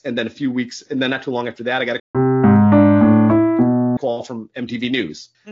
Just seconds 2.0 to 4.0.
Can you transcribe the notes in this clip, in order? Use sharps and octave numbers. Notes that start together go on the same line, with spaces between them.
C3
G#2
D4
A2
E4
B2